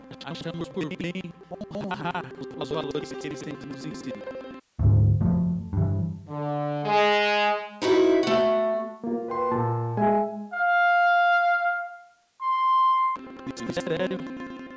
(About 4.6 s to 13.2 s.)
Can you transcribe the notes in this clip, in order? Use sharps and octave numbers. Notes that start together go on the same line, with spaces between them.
D2 G#2
F#2 F3 A3
G2 E3
D3
G#3
D#4 E4 F#4 B4
A3 F#4
A#3 F4
B4 G5 C6
A#2 A5
G#3 E5 G#5
F5
C6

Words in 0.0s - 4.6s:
achamos por bem honrar os valores que eles têm que nos ensinar.